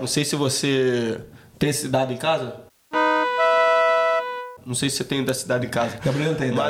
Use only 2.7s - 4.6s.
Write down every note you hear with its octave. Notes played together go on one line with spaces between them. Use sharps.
D#4 B4
E5